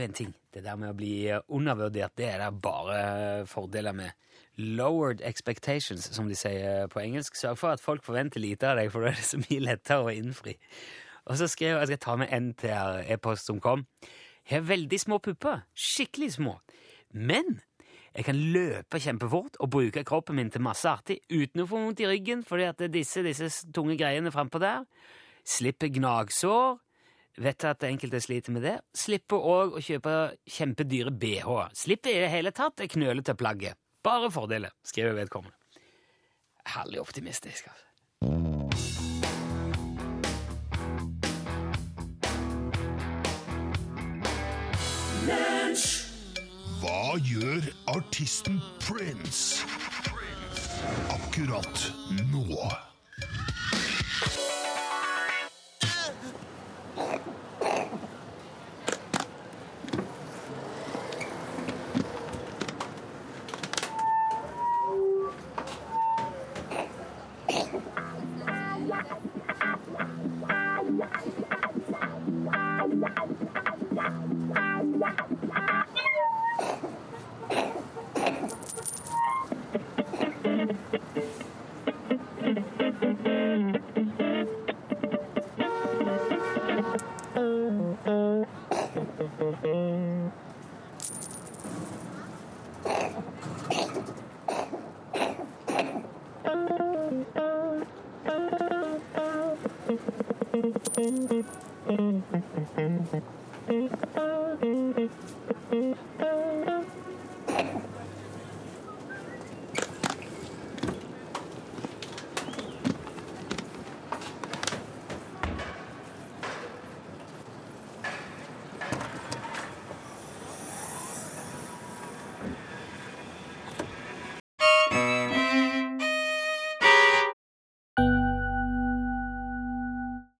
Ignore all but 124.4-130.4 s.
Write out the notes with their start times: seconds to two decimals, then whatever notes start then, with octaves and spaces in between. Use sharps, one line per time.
124.60 D#5 C#6 F6
124.90 B2 E6
125.30 C4 E5
126.01 D#5
126.81 G4 G#4 B4 C#5 A#5
127.97 G1 B3 G5 F#6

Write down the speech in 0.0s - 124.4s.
jo en ting. Det der med å bli undervurdert, det er det bare fordeler med. Lowered expectations, som de sier på engelsk. Sørg for at folk forventer lite av deg, for da er det så mye lettere å innfri. Og så skrev jeg, jeg skal ta med en til e-post som kom. Jeg har veldig små pupper. Skikkelig små. Men jeg kan løpe kjempefort og bruke kroppen min til masse artig uten å få vondt i ryggen, fordi at disse, disse tunge greiene frampå der. Slipper gnagsår. Vet at enkelte sliter med det. Slipper òg å kjøpe kjempedyre bh-er. Slipper i det hele tatt det knølete plagget. Bare fordeler, skriver vedkommende. Herlig optimistisk, altså. Hva gjør artisten Prince akkurat nå? Jeg